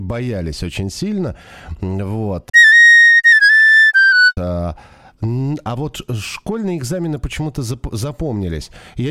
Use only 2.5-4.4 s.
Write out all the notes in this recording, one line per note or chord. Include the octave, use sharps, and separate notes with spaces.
A#6
A6
A#6
A#6
A6
G#6
A6
G6
F#6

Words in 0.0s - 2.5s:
боялись очень сильно. Вот.